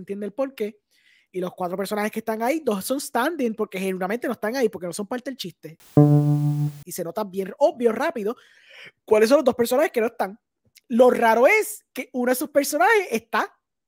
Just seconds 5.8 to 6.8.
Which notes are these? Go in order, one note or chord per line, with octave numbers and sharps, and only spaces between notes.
D3